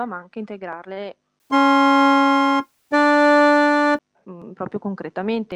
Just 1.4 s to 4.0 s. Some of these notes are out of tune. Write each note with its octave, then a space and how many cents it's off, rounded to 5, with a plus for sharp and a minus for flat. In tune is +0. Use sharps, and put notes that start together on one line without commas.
C#4 +0 C6 +20
D4 -5 D5 +0